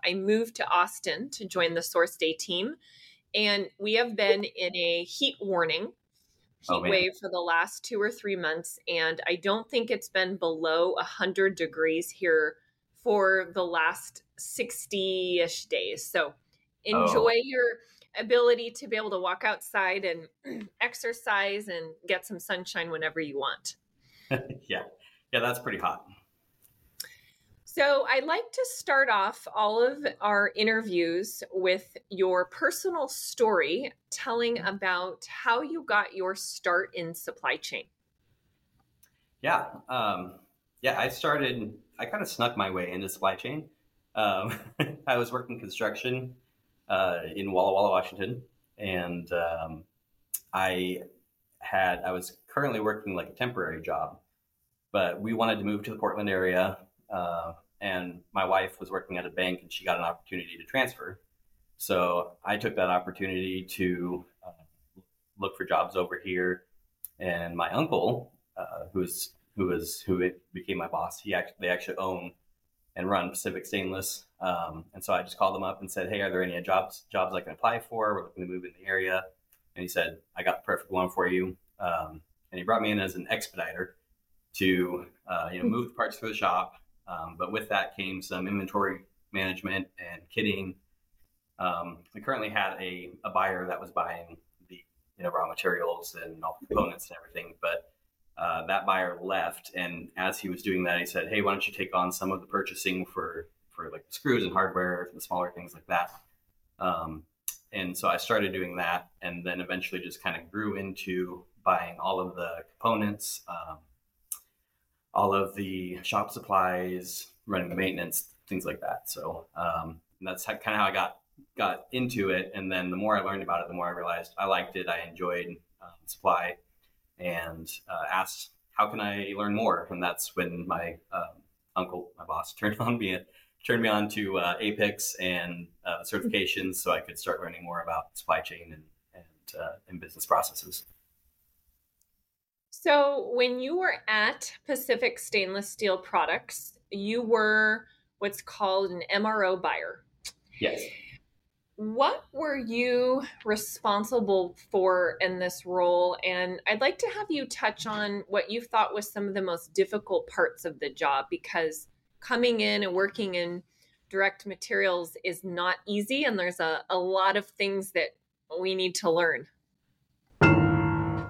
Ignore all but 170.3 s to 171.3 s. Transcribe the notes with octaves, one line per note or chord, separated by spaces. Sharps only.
G1 D#2 A2 F6 C7 E7